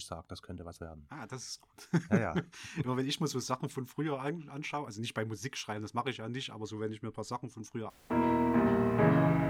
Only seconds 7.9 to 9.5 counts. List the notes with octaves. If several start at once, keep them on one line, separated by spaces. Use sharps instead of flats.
E2 B2 A#3 E4
A#1 A#2 G3
C#2 C#3 E3 G#3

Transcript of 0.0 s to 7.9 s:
ich sage, das könnte was werden. Ah, das ist gut. Ja, ja. Immer wenn ich mir so Sachen von früher an, anschaue, also nicht bei Musik schreiben, das mache ich ja nicht, aber so wenn ich mir ein paar Sachen von früher